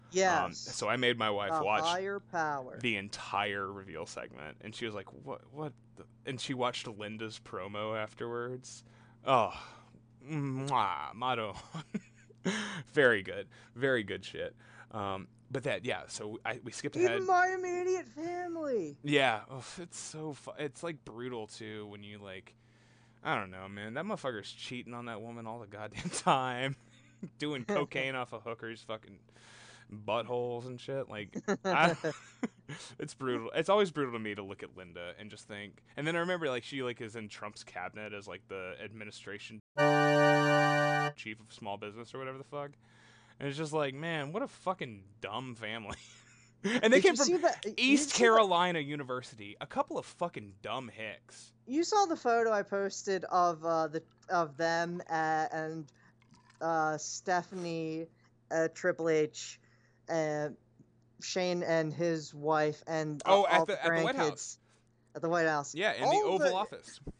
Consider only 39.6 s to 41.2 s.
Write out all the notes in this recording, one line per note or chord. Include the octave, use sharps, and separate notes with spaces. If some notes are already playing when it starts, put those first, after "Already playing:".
D3 D5 G5 A#5 F#6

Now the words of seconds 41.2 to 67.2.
chief of small business or whatever the fuck. And it's just like, man, what a fucking dumb family. and they Did came from see that- East that- Carolina University. A couple of fucking dumb hicks. You saw the photo I posted of uh, the of them uh, and uh, Stephanie, uh, Triple H, uh, Shane and his wife, and Oh, all at the the at the White grandkids House. At the White House. Yeah, in All the Oval the- Office.